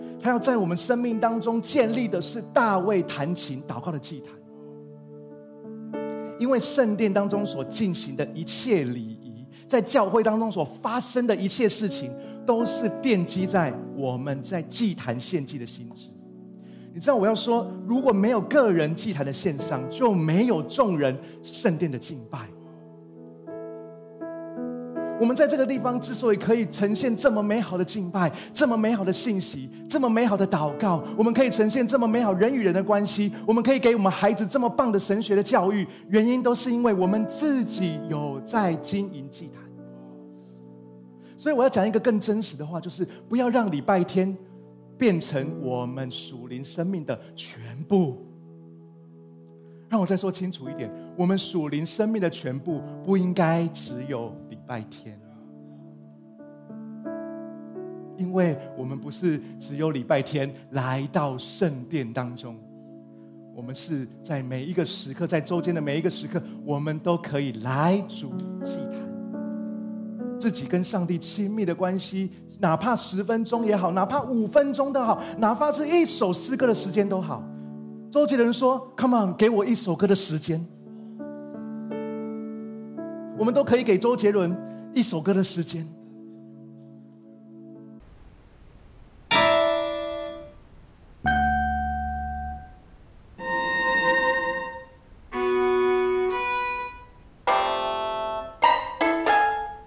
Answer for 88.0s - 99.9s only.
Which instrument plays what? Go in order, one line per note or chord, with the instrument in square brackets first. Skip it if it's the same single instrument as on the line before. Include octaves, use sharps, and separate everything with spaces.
[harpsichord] D4 E5 A5 [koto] E4 A#4
[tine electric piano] D2 F#5 G6
[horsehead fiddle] C5 A#5
[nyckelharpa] B3 F#4
B4
[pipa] C3 F3 G3 A3
C5 A#5 B5
E4 A4
A4 F5 G#5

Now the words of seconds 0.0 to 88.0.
他要在我们生命当中建立的是大卫弹琴祷告的祭坛。因为圣殿当中所进行的一切礼仪，在教会当中所发生的一切事情，都是奠基在我们在祭坛献祭的心智。你知道我要说，如果没有个人祭坛的献上，就没有众人圣殿的敬拜。我们在这个地方之所以可以呈现这么美好的敬拜，这么美好的信息，这么美好的祷告，我们可以呈现这么美好人与人的关系，我们可以给我们孩子这么棒的神学的教育，原因都是因为我们自己有在经营祭坛。所以我要讲一个更真实的话，就是不要让礼拜天变成我们属灵生命的全部。让我再说清楚一点，我们属灵生命的全部不应该只有礼拜天，因为我们不是只有礼拜天来到圣殿当中，我们是在每一个时刻，在周间的每一个时刻，我们都可以来主祭坛，自己跟上帝亲密的关系，哪怕十分钟也好，哪怕五分钟都好，哪怕是一首诗歌的时间都好。周杰伦说：“Come on，给我一首歌的时间。” 我们都可以给周杰伦一首歌的时间。